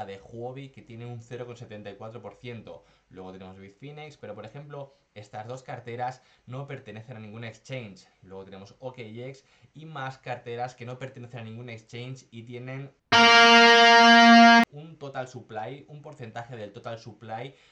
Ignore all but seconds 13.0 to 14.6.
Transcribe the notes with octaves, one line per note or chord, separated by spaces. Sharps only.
A#3 A#4